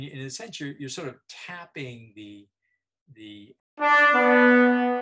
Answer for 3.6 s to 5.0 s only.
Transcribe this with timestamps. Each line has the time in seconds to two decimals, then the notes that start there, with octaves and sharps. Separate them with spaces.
3.80 D4
4.14 B3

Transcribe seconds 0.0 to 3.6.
in a sense, you're, you're sort of tapping the, the